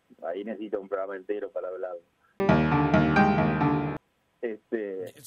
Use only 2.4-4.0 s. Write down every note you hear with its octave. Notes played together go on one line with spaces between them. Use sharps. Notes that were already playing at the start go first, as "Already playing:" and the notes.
Already playing: G3
D#2
D3
D#2
G#3 G5
D#2
D3